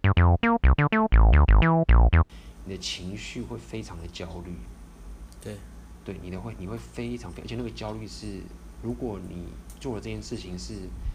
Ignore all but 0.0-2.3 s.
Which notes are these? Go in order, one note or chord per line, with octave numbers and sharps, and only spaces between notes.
G2
F2
A#3
C2
D3
A3
A1
D2
G#1
E3
A#1
E2